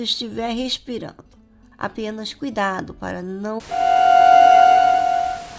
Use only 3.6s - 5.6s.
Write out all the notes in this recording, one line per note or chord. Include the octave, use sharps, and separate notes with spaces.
F5 F#5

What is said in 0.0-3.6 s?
estiver respirando. Apenas cuidado para não